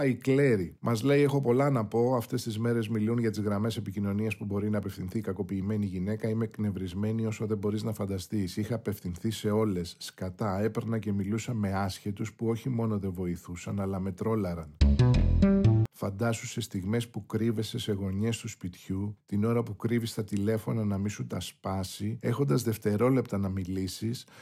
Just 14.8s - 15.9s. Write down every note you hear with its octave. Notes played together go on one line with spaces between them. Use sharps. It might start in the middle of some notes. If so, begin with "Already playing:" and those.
C#2
B2
E1
G3
A2